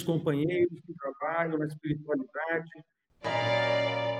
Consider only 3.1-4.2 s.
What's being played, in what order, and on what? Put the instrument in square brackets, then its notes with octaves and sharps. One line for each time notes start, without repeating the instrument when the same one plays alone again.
[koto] A#2 [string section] F#3 C#4 F5 [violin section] D5 [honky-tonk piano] D#5 A#5 B5